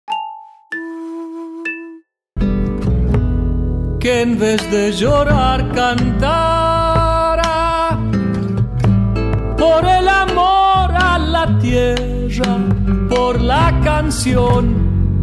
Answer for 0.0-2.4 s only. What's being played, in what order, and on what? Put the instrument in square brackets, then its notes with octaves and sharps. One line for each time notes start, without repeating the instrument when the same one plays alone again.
[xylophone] G#5 A5 F7
[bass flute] E4 [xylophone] A6
[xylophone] A6 E7